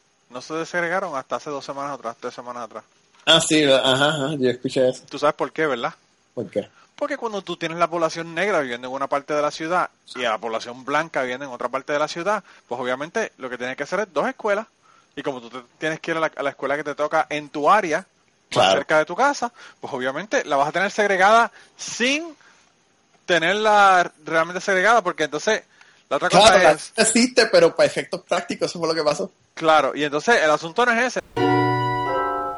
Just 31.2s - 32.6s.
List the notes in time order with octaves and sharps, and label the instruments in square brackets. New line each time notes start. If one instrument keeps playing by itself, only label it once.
[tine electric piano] B2 [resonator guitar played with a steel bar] D4 F#4 A#4 [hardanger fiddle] B5
[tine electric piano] G4 C5 [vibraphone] F5 G#5 E6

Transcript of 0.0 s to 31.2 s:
no se desegregaron hasta hace dos semanas atrás, tres semanas atrás. Ah, sí, ajá, ajá, yo escuché eso. Tú sabes por qué, ¿verdad? ¿Por qué? Porque cuando tú tienes la población negra viviendo en una parte de la ciudad y a la población blanca viviendo en otra parte de la ciudad, pues obviamente lo que tienes que hacer es dos escuelas. Y como tú te- tienes que ir a la, a la escuela que te toca en tu área, más cerca de tu casa, pues obviamente la vas a tener segregada sin tenerla realmente segregada, porque entonces la otra cosa Claro, la- es... existe, pero para efectos prácticos eso fue lo que pasó. Claro, y entonces el asunto no es ese.